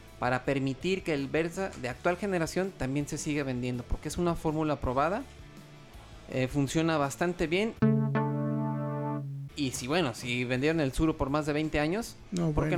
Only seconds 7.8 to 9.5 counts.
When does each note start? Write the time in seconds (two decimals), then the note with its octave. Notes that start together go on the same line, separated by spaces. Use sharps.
7.82 C#3 A3
8.15 A3 D4